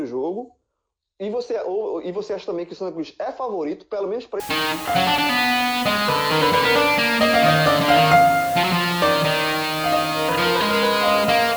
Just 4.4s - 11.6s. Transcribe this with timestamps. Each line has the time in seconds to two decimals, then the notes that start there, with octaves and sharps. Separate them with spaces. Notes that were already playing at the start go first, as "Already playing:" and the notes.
Already playing: G#5
4.50 D#3
4.88 F5
4.95 F#3 F#5
5.06 D4
5.18 D4
5.29 B3
5.85 G#3 D#5
6.08 D3 B4
6.31 D#3 A#4
6.41 D3 B4
6.53 D3 B4
6.64 B3 A#4
6.76 D4 D5
6.98 A#3
7.21 A#3 D#5
7.34 F5
7.43 D#3 D#5
7.66 D3 D5
7.81 D3
7.88 F5
7.97 D#3
8.11 F5
8.56 F3
8.64 F#3
8.73 F3
9.02 D#3 D5
9.24 D#3
9.84 F5
9.92 D#5
10.15 A#4
10.29 B4
10.37 F3 A#4
10.56 G#3 B4
10.69 A#4
10.83 B4
11.01 F5
11.05 D#5
11.28 A#3 F5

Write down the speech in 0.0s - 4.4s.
jogo. E você, ou, e você acha também que o Santa Cruz é favorito, pelo menos para